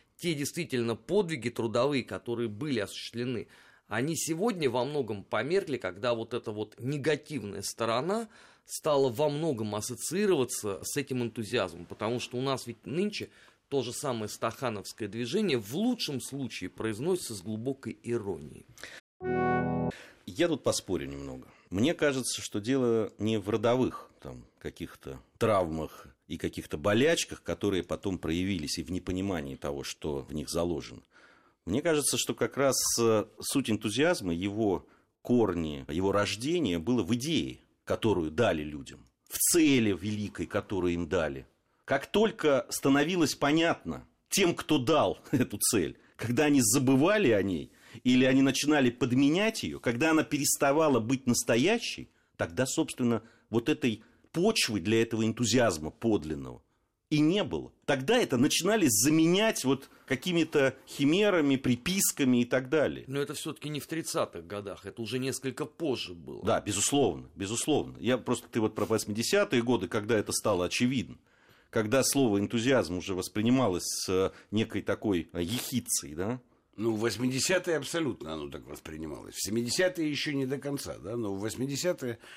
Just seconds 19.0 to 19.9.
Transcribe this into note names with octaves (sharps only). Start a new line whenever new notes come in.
E2 B2 G3 F#4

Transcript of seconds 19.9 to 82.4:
Я тут поспорю немного. Мне кажется, что дело не в родовых там, каких-то травмах и каких-то болячках, которые потом проявились и в непонимании того, что в них заложено. Мне кажется, что как раз э, суть энтузиазма, его корни, его рождение было в идее, которую дали людям, в цели великой, которую им дали. Как только становилось понятно тем, кто дал эту цель, когда они забывали о ней, или они начинали подменять ее, когда она переставала быть настоящей, тогда, собственно, вот этой почвы для этого энтузиазма подлинного и не было. Тогда это начинали заменять вот какими-то химерами, приписками и так далее. Но это все-таки не в 30-х годах, это уже несколько позже было. Да, безусловно, безусловно. Я просто, ты вот про 80-е годы, когда это стало очевидно, когда слово энтузиазм уже воспринималось с некой такой ехицей, да, ну, в 80-е абсолютно оно так воспринималось. В 70-е еще не до конца, да, но в 80-е